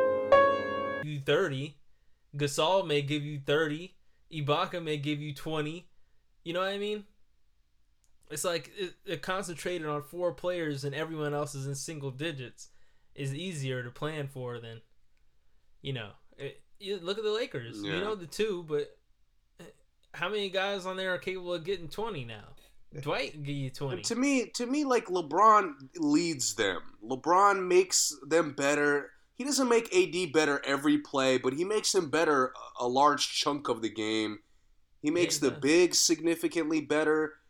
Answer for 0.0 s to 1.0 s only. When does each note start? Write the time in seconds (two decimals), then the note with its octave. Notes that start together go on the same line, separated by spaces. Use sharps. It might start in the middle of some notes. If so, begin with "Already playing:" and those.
Already playing: C#3 C5
0.32 C#5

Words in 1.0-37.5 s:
you 30. Gasol may give you 30. Ibaka may give you 20. You know what I mean? It's like it, it concentrated on four players and everyone else is in single digits is easier to plan for than, you know, it, you look at the Lakers. You know the two, but eh, how many guys on there are capable of getting twenty now? Dwight give you twenty. To me, to me, like LeBron leads them. LeBron makes them better. He doesn't make AD better every play, but he makes him better a large chunk of the game. He makes he the big significantly better.